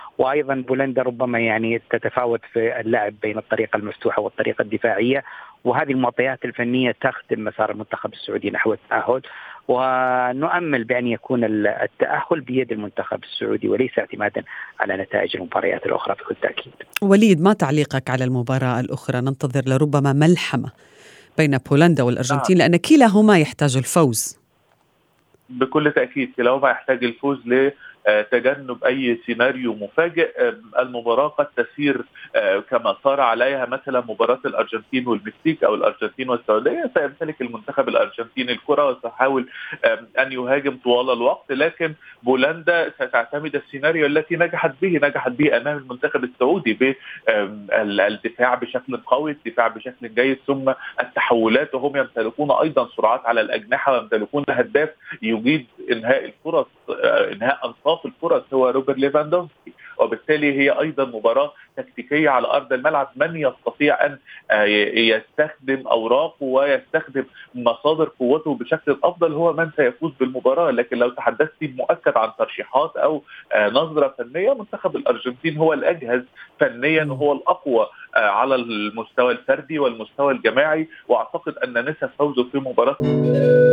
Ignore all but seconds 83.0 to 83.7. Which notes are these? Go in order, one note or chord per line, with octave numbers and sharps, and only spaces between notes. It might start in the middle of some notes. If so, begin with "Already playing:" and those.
Already playing: B2 D3
B4
C#5
B4